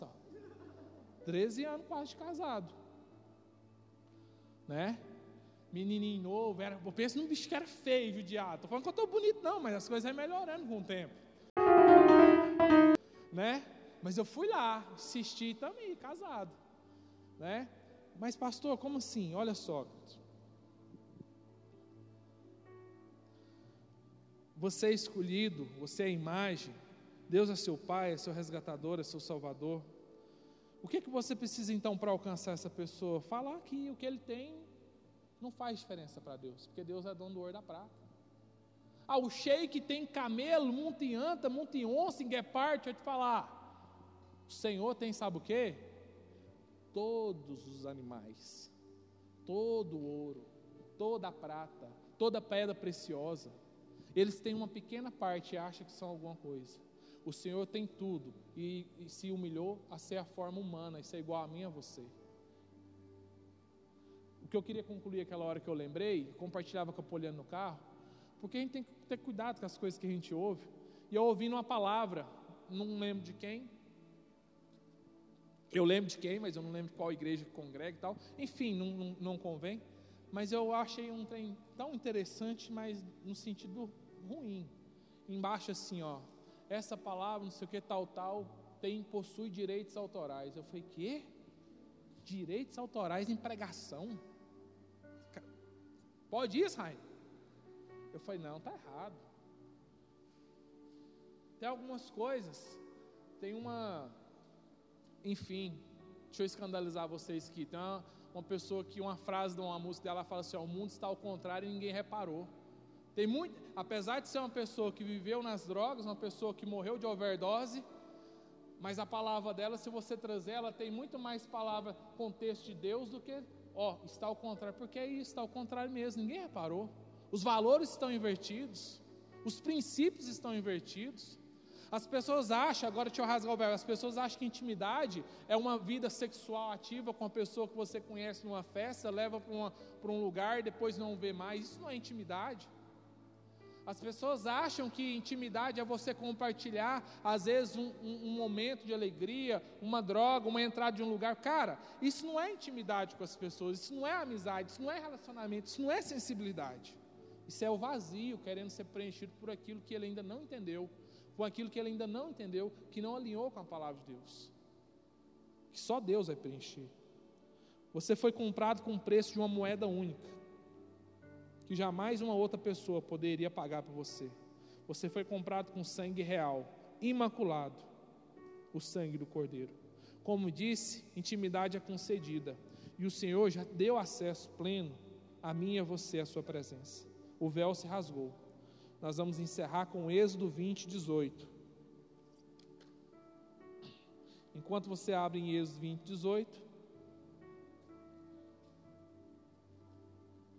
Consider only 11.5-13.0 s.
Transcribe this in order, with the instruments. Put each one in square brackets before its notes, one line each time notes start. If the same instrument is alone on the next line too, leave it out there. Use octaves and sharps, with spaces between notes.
[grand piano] F#4 G#4
F4 G4
E4 F#4
D#4 F4
D#4 F4
D#4
E4
E4
D#4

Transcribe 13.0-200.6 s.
Né? Mas eu fui lá, assisti também, casado. Né? Mas, pastor, como assim? Olha só. Você é escolhido, você é a imagem, Deus é seu Pai, é seu resgatador, é seu Salvador. O que, é que você precisa então para alcançar essa pessoa? Falar que o que ele tem não faz diferença para Deus, porque Deus é dono do ouro da prata. Ah, o sheik tem camelo, monta em anta, monta em onça, em guepardo, deixa eu te falar. O Senhor tem, sabe o quê? Todos os animais, todo o ouro, toda a prata, toda a pedra preciosa. Eles têm uma pequena parte e acham que são alguma coisa. O Senhor tem tudo e, e se humilhou a ser a forma humana e ser igual a mim a você. O que eu queria concluir aquela hora que eu lembrei, compartilhava com a Poliana no carro, porque a gente tem que ter cuidado com as coisas que a gente ouve. E eu ouvi uma palavra, não lembro de quem. Eu lembro de quem, mas eu não lembro de qual igreja que congrega e tal. Enfim, não, não, não convém. Mas eu achei um trem tão interessante, mas no sentido ruim. Embaixo assim, ó, essa palavra, não sei o que, tal, tal, tem, possui direitos autorais. Eu falei, quê? Direitos autorais em pregação? Pode isso, Rain? Eu falei, não, tá errado. Tem algumas coisas, tem uma, enfim, deixa eu escandalizar vocês aqui. Tem uma, uma pessoa que uma frase de uma música dela fala assim: ó, o mundo está ao contrário e ninguém reparou. Tem muito, apesar de ser uma pessoa que viveu nas drogas, uma pessoa que morreu de overdose, mas a palavra dela, se você trazer, ela tem muito mais palavra contexto de Deus do que, ó, está ao contrário, porque isso, está ao contrário mesmo, ninguém reparou. Os valores estão invertidos, os princípios estão invertidos. As pessoas acham, agora deixa eu rasgar o verbo, as pessoas acham que intimidade é uma vida sexual ativa com a pessoa que você conhece numa festa, leva para um lugar depois não vê mais. Isso não é intimidade. As pessoas acham que intimidade é você compartilhar, às vezes, um, um, um, momento de alegria, uma droga, uma entrada de um lugar. Cara, isso não é intimidade com as pessoas, isso não é amizade, isso não é relacionamento, isso não é sensibilidade. Isso é o vazio querendo ser preenchido por aquilo que ele ainda não entendeu, por aquilo que ele ainda não entendeu, que não alinhou com a palavra de Deus. Que só Deus vai preencher. Você foi comprado com o preço de uma moeda única que jamais uma outra pessoa poderia pagar por você. Você foi comprado com sangue real, imaculado, o sangue do Cordeiro. Como disse, intimidade é concedida, e o Senhor já deu acesso pleno a mim e a você à sua presença. O véu se rasgou. Nós vamos encerrar com Êxodo 20, 18. Enquanto você abre em Êxodo 20, 18,